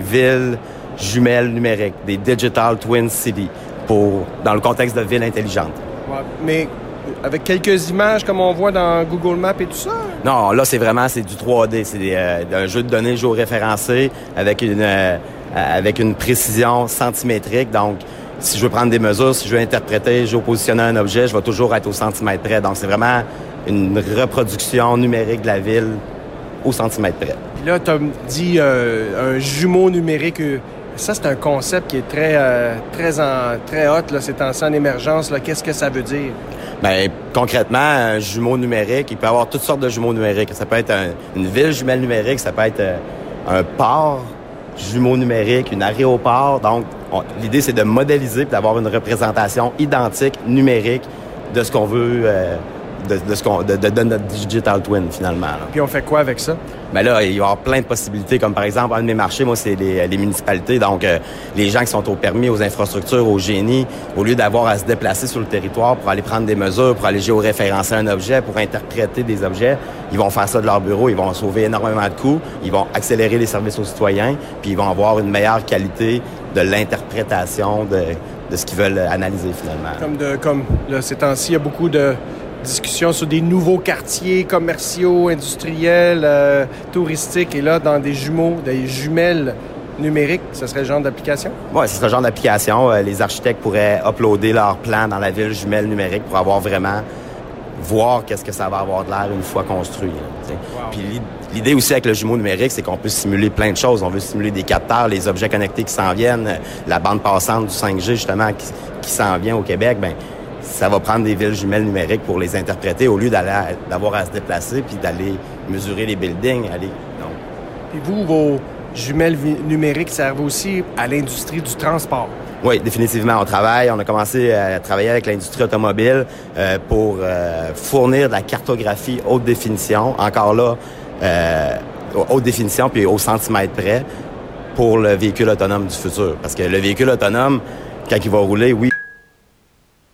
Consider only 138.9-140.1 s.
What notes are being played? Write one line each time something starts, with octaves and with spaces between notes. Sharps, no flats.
G#6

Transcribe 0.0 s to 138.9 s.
villes jumelles numériques, des Digital Twin City, pour, dans le contexte de villes intelligentes. mais avec quelques images comme on voit dans Google Maps et tout ça? Non, là, c'est vraiment c'est du 3D. C'est euh, un jeu de données géoréférencé avec une, euh, avec une précision centimétrique. Donc, si je veux prendre des mesures, si je veux interpréter, je veux positionner un objet, je vais toujours être au centimètre près. Donc, c'est vraiment une reproduction numérique de la ville au centimètre près. là, tu as dit euh, un jumeau numérique ça, c'est un concept qui est très, euh, très, en, très hot, là, c'est en, en émergence. Qu'est-ce que ça veut dire? Bien, concrètement, un jumeau numérique, il peut y avoir toutes sortes de jumeaux numériques. Ça peut être une ville jumelle numérique, ça peut être euh, un port jumeau numérique, une aéroport. Donc, l'idée, c'est de modéliser et d'avoir une représentation identique, numérique, de ce qu'on veut euh, de, ce qu'on, de, de, notre digital twin, finalement. Puis on fait quoi avec ça? Bien là, il va y avoir plein de possibilités, comme par exemple, un de mes marchés, moi, c'est les, municipalités. Donc, euh, les gens qui sont au permis, aux infrastructures, au génie, au lieu d'avoir à se déplacer sur le territoire pour aller prendre des mesures, pour aller géoréférencer un objet, pour interpréter des objets, ils vont faire ça de leur bureau, ils vont sauver énormément de coûts, ils vont accélérer les services aux citoyens, puis ils vont avoir une meilleure qualité de l'interprétation de, de ce qu'ils veulent analyser finalement. Comme de comme là, ces temps-ci, il y a beaucoup de discussion sur des nouveaux quartiers commerciaux, industriels, euh, touristiques, et là, dans des jumeaux, des jumelles numériques, ce serait le genre d'application? Oui, ce serait le genre d'application. Euh, les architectes pourraient uploader leur plan dans la ville jumelle numérique pour avoir vraiment voir qu'est-ce que ça va avoir de l'air une fois construit. Puis l'idée aussi avec le jumeau numérique, c'est qu'on peut simuler plein de choses. On veut simuler des capteurs, les objets connectés qui s'en viennent, la bande passante du 5G justement qui, qui s'en vient au Québec. Ben ça va prendre des villes jumelles numériques pour les interpréter au lieu d'aller d'avoir à se déplacer puis d'aller mesurer les buildings. Aller, donc. Puis vous, vos jumelles numériques servent aussi à l'industrie du transport. Oui, définitivement. On travaille. On a commencé à travailler avec l'industrie automobile euh, pour euh, fournir de la cartographie haute définition. Encore là, euh, haute définition puis au centimètre près pour le véhicule autonome du futur. Parce que le véhicule autonome, quand il va rouler, oui,